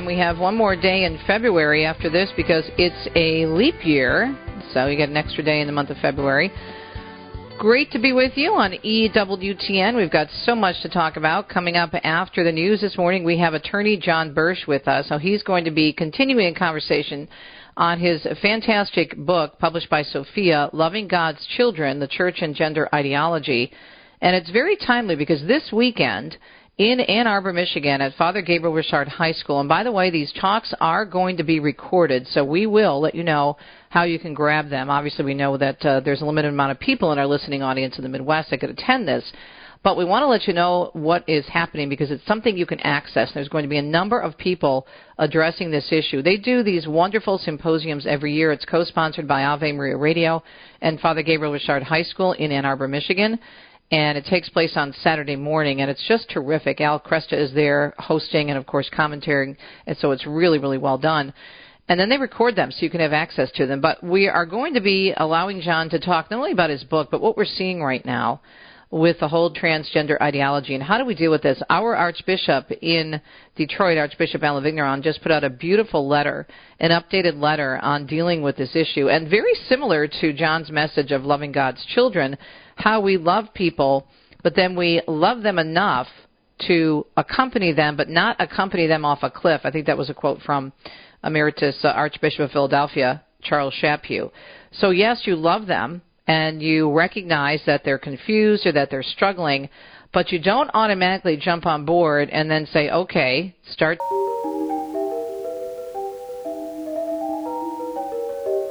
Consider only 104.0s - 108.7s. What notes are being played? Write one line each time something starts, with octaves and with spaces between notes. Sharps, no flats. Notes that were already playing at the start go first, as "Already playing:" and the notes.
Already playing: C#5 A#5
G4
A#4
D#4 G#5
D#4
G5
D#4
G4 E5
A#4
G4
B4 E5
B4
B4
G4 G5
B4
B4
D#4 E5
D#4
D#4
D#5
D#4 E5
E5
D#4
G5
D#4 G#5
B4 A#5
E4
B4
C#5 G5
A#4
C#5
G4 D#5